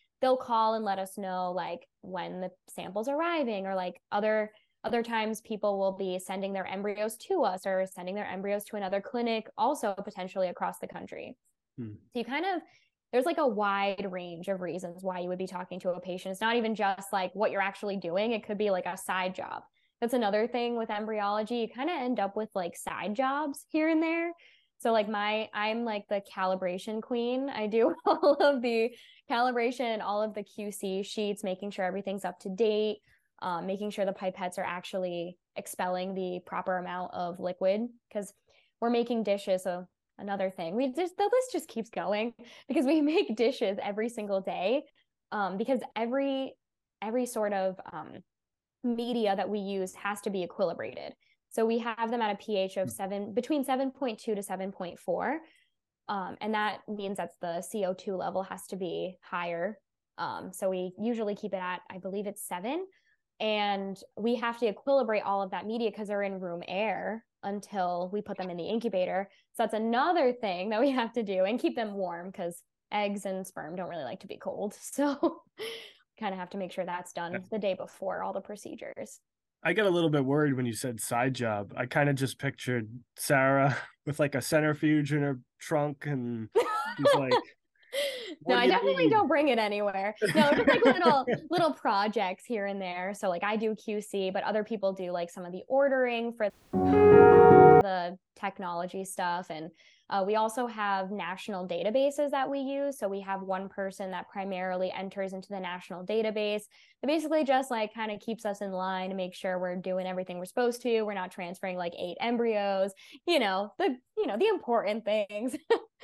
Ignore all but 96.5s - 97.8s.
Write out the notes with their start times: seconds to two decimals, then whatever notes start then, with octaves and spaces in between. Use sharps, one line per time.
96.73 F#2 F#4
96.93 G#4
97.11 D#3 F#4 A#4
97.31 F#4 A#4
97.50 D#3 F#4 A#4